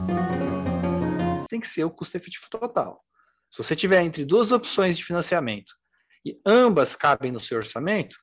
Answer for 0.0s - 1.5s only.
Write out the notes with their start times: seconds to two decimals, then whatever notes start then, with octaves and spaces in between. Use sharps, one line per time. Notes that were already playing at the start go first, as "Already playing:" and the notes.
Already playing: F#2
0.09 F3 F4
0.17 F#4
0.30 C#3 C4
0.41 C#4
0.47 F#2
0.66 F2 C4
0.83 F3 C#4
1.01 C#3 D#4
1.19 F2 F4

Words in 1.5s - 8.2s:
tem que ser o custo efetivo total. Se você tiver entre duas opções de financiamento e ambas cabem no seu orçamento,